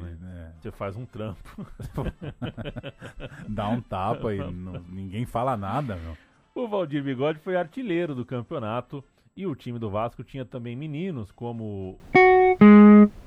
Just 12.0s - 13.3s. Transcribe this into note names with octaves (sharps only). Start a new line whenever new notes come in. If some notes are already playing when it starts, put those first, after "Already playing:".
F#4
G#3